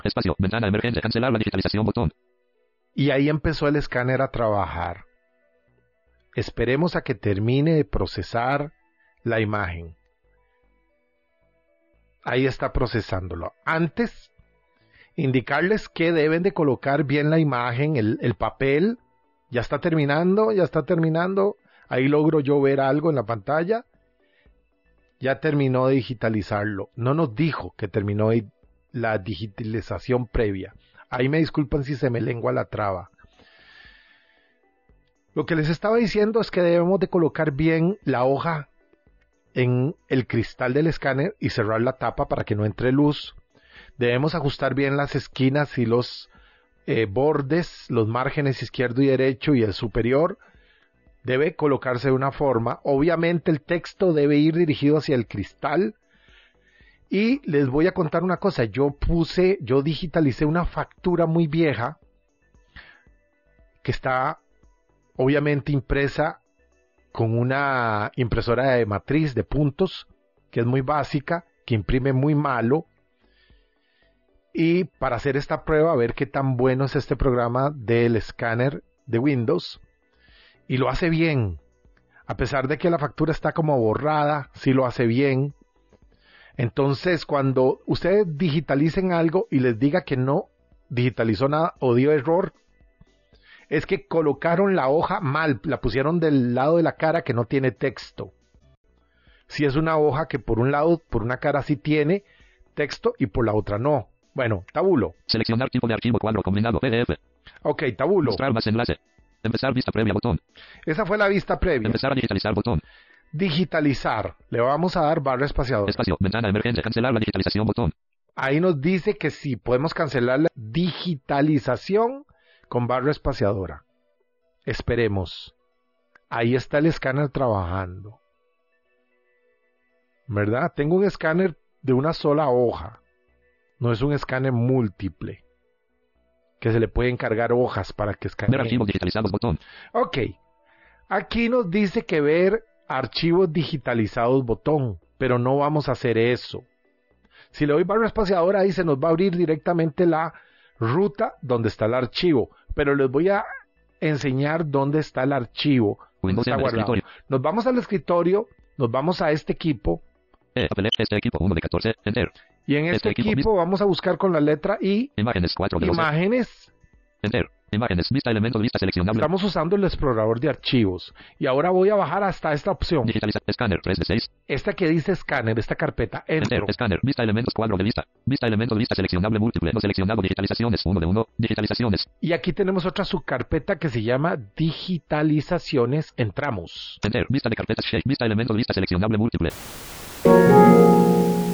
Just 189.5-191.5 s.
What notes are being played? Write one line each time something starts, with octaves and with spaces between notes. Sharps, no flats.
F3 A#3 F#4 A#4 C#5
C3 F#3 G#4
F3 A#3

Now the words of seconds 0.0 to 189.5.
Espacio. Ventana emergente. Cancelar la digitalización botón. Y ahí empezó el escáner a trabajar. Esperemos a que termine de procesar la imagen. Ahí está procesándolo. Antes, indicarles que deben de colocar bien la imagen, el, el papel. Ya está terminando, ya está terminando. Ahí logro yo ver algo en la pantalla. Ya terminó de digitalizarlo. No nos dijo que terminó la digitalización previa. Ahí me disculpan si se me lengua la traba. Lo que les estaba diciendo es que debemos de colocar bien la hoja en el cristal del escáner y cerrar la tapa para que no entre luz. Debemos ajustar bien las esquinas y los eh, bordes, los márgenes izquierdo y derecho y el superior. Debe colocarse de una forma. Obviamente el texto debe ir dirigido hacia el cristal. Y les voy a contar una cosa. Yo puse, yo digitalicé una factura muy vieja que está obviamente impresa con una impresora de matriz de puntos, que es muy básica, que imprime muy malo. Y para hacer esta prueba, a ver qué tan bueno es este programa del escáner de Windows. Y lo hace bien. A pesar de que la factura está como borrada, sí lo hace bien. Entonces, cuando ustedes digitalicen algo y les diga que no digitalizó nada o dio error, es que colocaron la hoja mal, la pusieron del lado de la cara que no tiene texto. Si es una hoja que por un lado, por una cara sí tiene texto y por la otra no. Bueno, tabulo. Seleccionar tipo de archivo cuadro combinado PDF. Ok, tabulo. Mostrar más enlace. Empezar vista previa botón. Esa fue la vista previa. Empezar a digitalizar botón. Digitalizar. Le vamos a dar barra espaciadora. Espacio. Ventana emergente. Cancelar la digitalización botón. Ahí nos dice que si podemos cancelar la digitalización con barra espaciadora. Esperemos. Ahí está el escáner trabajando. ¿Verdad? Tengo un escáner de una sola hoja. No es un escáner múltiple. Que se le pueden cargar hojas para que Ver escanee. archivos digitalizados botón. Ok. Aquí nos dice que ver archivos digitalizados botón, pero no vamos a hacer eso. Si le doy barra espaciadora ahí se nos va a abrir directamente la ruta donde está el archivo, pero les voy a enseñar dónde está el archivo. Windows está guardado. Nos vamos al escritorio, nos vamos a este equipo E, Apple, este equipo 1 de 14. Enter. y en este, Este equipo equipo vamos a buscar con la letra I Imágenes 4 de 12. imágenes. Enter. Imágenes. Vista elemento vista seleccionable. Estamos usando el explorador de archivos y ahora voy a bajar hasta esta opción, Digitaliza. Escáner 3 de 6. esta que dice escáner, esta carpeta. Enter. Entro. Escáner. Vista elementos cuadro de vista. Vista elemento vista seleccionable múltiple. No seleccionado. Digitalizaciones 1 de 1. Digitalizaciones. Y aquí tenemos otra subcarpeta que se llama digitalizaciones. Entramos. Enter. Vista de carpetas shape. Vista elemento vista seleccionable múltiple.